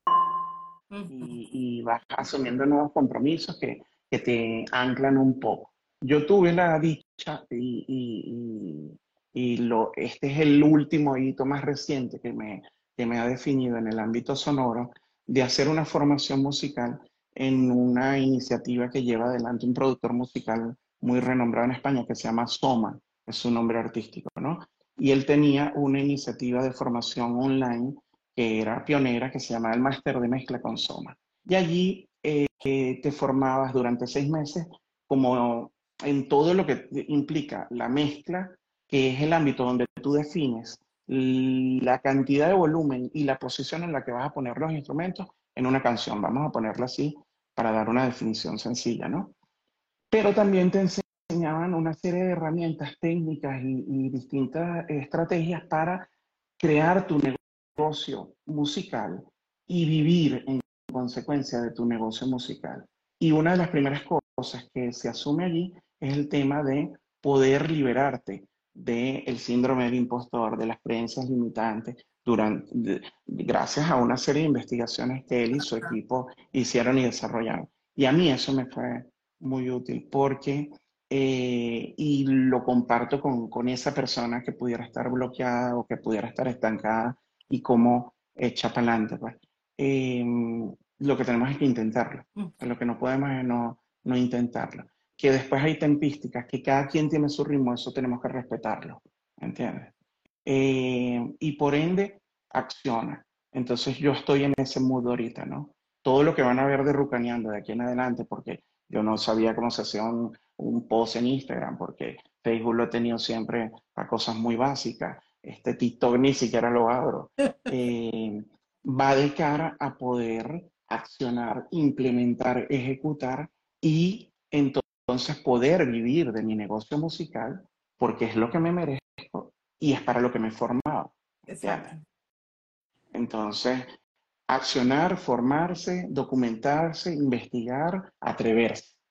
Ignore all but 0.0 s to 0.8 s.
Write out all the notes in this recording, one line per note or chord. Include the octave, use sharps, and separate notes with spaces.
C6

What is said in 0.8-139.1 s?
y, vas asumiendo nuevos compromisos que, que, te anclan un poco. Yo tuve la dicha y, y, y, lo, este es el último hito más reciente que me, que me ha definido en el ámbito sonoro de hacer una formación musical en una iniciativa que lleva adelante un productor musical muy renombrado en España que se llama Soma, es su nombre artístico, ¿no? Y él tenía una iniciativa de formación online que era pionera, que se llamaba el Máster de Mezcla con Soma. Y allí eh, te formabas durante seis meses como en todo lo que implica la mezcla, que es el ámbito donde tú defines la cantidad de volumen y la posición en la que vas a poner los instrumentos en una canción. Vamos a ponerla así para dar una definición sencilla, ¿no? Pero también te enseñaban una serie de herramientas técnicas y, distintas estrategias para crear tu negocio musical y vivir en consecuencia de tu negocio musical. Y una de las primeras cosas que se asume allí es el tema de poder liberarte del síndrome del impostor, de las creencias limitantes, durante, gracias a una serie de investigaciones que él y su equipo hicieron y desarrollaron. Y a mí eso me fue muy útil porque, eh, y lo comparto con, con, esa persona que pudiera estar bloqueada o que pudiera estar estancada y cómo echa para adelante. Pues. Em, lo que tenemos es que intentarlo. Mm. Lo que no podemos es no, no intentarlo. Que después hay tempísticas, que cada quien tiene su ritmo, eso tenemos que respetarlo. ¿Entiendes? Eh, y por ende, acciona. Entonces yo estoy en ese mood ahorita, ¿no? Todo lo que van a ver de Rucaneando de aquí en adelante, porque yo no sabía cómo se hacía un, post en Instagram porque Facebook lo he tenido siempre para cosas muy básicas. Este TikTok ni siquiera lo abro. Eh, va de cara a poder accionar, implementar, ejecutar y entonces poder vivir de mi negocio musical porque es lo que me merezco y es para lo que me he formado. Exacto. Entonces, Accionar, formarse, documentarse, investigar, atreverse.